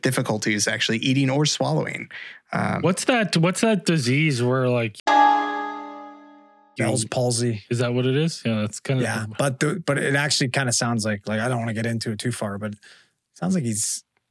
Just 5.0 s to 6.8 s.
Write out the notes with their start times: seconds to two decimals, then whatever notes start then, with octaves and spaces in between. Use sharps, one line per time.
5.07 G#3 D4 G#4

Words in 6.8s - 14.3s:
Bell's palsy. Is that what it is? Yeah, that's kind of Yeah, but the, but it actually kind of sounds like like I don't want to get into it too far, but it sounds like he's